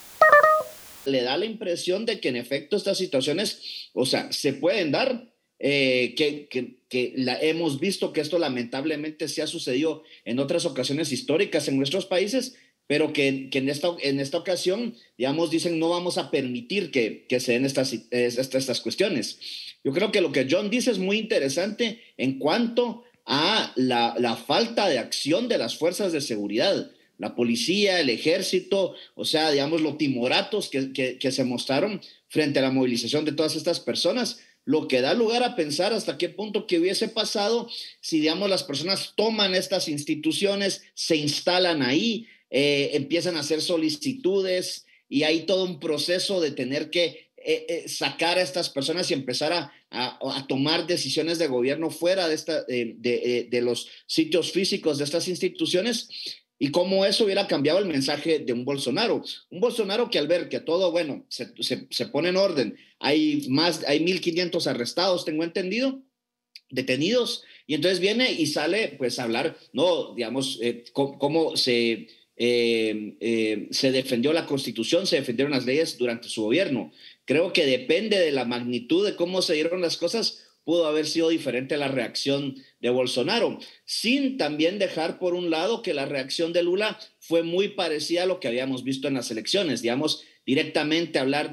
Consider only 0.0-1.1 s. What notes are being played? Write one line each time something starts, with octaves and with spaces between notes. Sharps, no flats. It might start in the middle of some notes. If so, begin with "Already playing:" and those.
D#5
D5
D#5